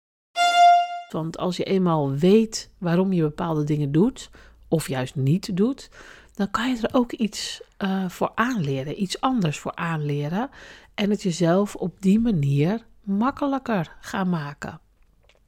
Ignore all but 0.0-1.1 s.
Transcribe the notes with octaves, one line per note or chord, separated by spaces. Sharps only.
F5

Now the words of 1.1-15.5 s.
Want als je eenmaal weet waarom je bepaalde dingen doet, of juist niet doet, dan kan je er ook iets uh, voor aanleren, iets anders voor aanleren. En het jezelf op die manier makkelijker gaan maken.